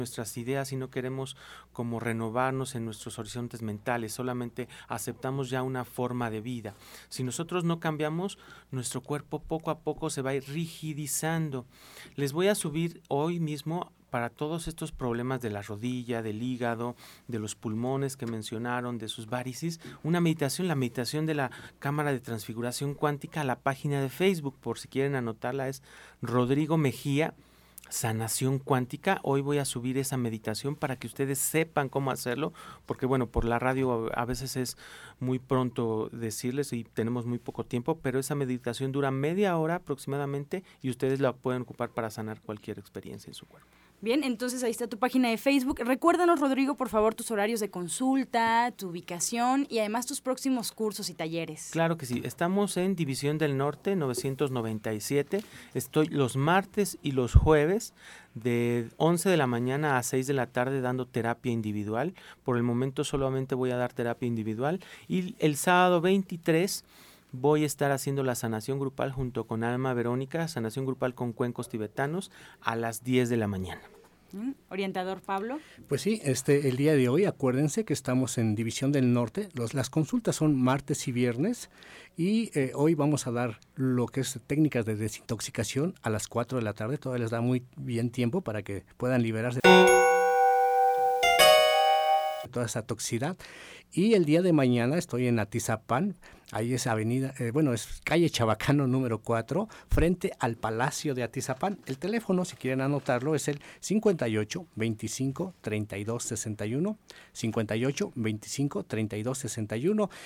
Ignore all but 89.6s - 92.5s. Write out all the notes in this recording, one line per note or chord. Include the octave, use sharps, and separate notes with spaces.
F#3 B4 G5
G5 C#6
F5
C#5 D#5 F#5
G5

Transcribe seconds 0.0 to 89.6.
nuestras ideas y no queremos como renovarnos en nuestros horizontes mentales, solamente aceptamos ya una forma de vida. Si nosotros no cambiamos, nuestro cuerpo poco a poco se va a ir rigidizando. Les voy a subir hoy mismo para todos estos problemas de la rodilla, del hígado, de los pulmones que mencionaron, de sus varices, una meditación, la meditación de la Cámara de Transfiguración Cuántica la página de Facebook, por si quieren anotarla, es Rodrigo Mejía. Sanación cuántica. Hoy voy a subir esa meditación para que ustedes sepan cómo hacerlo, porque bueno, por la radio a veces es muy pronto decirles y tenemos muy poco tiempo, pero esa meditación dura media hora aproximadamente y ustedes la pueden ocupar para sanar cualquier experiencia en su cuerpo. Bien, entonces ahí está tu página de Facebook. Recuérdanos, Rodrigo, por favor, tus horarios de consulta, tu ubicación y además tus próximos cursos y talleres. Claro que sí. Estamos en División del Norte 997. Estoy los martes y los jueves de 11 de la mañana a 6 de la tarde dando terapia individual. Por el momento solamente voy a dar terapia individual. Y el sábado 23 voy a estar haciendo la sanación grupal junto con Alma Verónica, sanación grupal con cuencos tibetanos a las 10 de la mañana. Mm, orientador Pablo. Pues sí, este el día de hoy acuérdense que estamos en División del Norte. Los, las consultas son martes y viernes y eh, hoy vamos a dar lo que es técnicas de desintoxicación a las 4 de la tarde. Todavía les da muy bien tiempo para que puedan liberarse